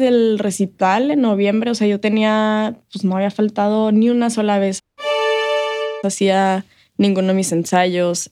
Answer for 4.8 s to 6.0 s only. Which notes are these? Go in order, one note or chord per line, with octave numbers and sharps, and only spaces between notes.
A4 D5